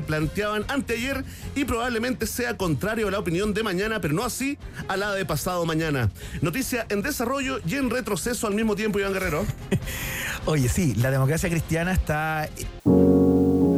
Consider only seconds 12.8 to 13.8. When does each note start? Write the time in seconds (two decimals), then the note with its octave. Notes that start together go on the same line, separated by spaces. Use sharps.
12.85 F2 C#3 F#3 A#3 C#4
13.61 F3 G#3 C#4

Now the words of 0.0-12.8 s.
planteaban anteayer y probablemente sea contrario a la opinión de mañana, pero no así a la de pasado mañana. Noticia en desarrollo y en retroceso al mismo tiempo, Iván Guerrero. Oye, sí, la democracia cristiana está